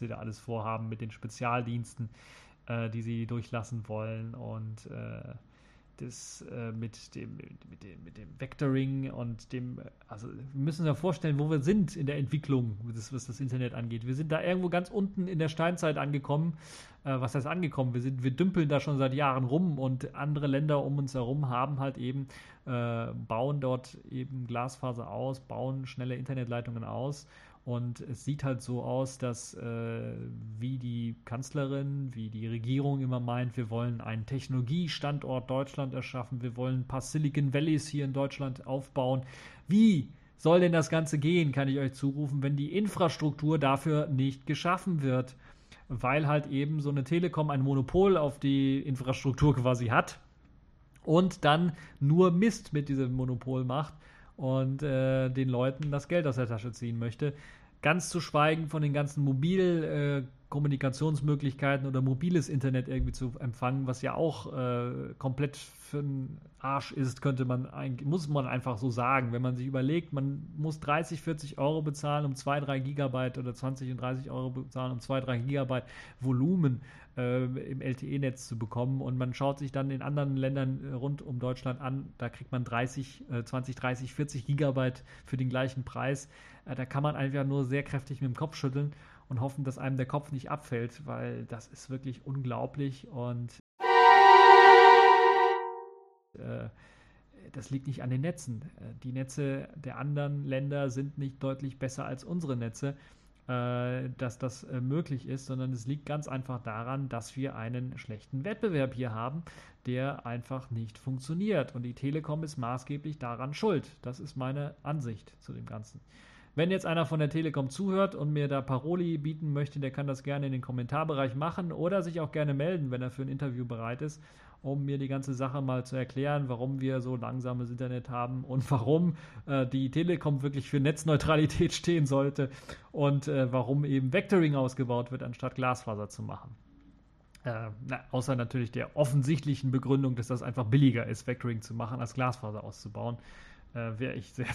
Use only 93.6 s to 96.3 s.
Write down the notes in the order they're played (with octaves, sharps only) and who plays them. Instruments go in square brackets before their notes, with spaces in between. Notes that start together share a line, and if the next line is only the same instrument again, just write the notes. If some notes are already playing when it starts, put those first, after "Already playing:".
[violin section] F#4 G4 A#4 A#5 B5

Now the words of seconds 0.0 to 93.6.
sie da alles vorhaben mit den Spezialdiensten äh, die sie durchlassen wollen und äh, das äh, mit dem mit dem mit dem Vectoring und dem also wir müssen uns ja vorstellen, wo wir sind in der Entwicklung, das, was das Internet angeht. Wir sind da irgendwo ganz unten in der Steinzeit angekommen. Äh, was heißt angekommen? Wir sind wir dümpeln da schon seit Jahren rum und andere Länder um uns herum haben halt eben äh, bauen dort eben Glasfaser aus, bauen schnelle Internetleitungen aus und es sieht halt so aus, dass äh, wie die Kanzlerin, wie die Regierung immer meint, wir wollen einen Technologiestandort Deutschland erschaffen, wir wollen ein paar Silicon Valleys hier in Deutschland aufbauen. Wie soll denn das Ganze gehen, kann ich euch zurufen, wenn die Infrastruktur dafür nicht geschaffen wird? Weil halt eben so eine Telekom ein Monopol auf die Infrastruktur quasi hat und dann nur Mist mit diesem Monopol macht und äh, den Leuten das Geld aus der Tasche ziehen möchte. Ganz zu schweigen von den ganzen Mobilkommunikationsmöglichkeiten äh, oder mobiles Internet irgendwie zu empfangen, was ja auch äh, komplett für den Arsch ist, könnte man muss man einfach so sagen. Wenn man sich überlegt, man muss 30, 40 Euro bezahlen, um 2, 3 Gigabyte oder 20 und 30 Euro bezahlen, um 2, 3 Gigabyte Volumen äh, im LTE-Netz zu bekommen. Und man schaut sich dann in anderen Ländern äh, rund um Deutschland an, da kriegt man 30, äh, 20, 30, 40 Gigabyte für den gleichen Preis. Äh, da kann man einfach nur sehr kräftig mit dem Kopf schütteln und hoffen, dass einem der Kopf nicht abfällt, weil das ist wirklich unglaublich und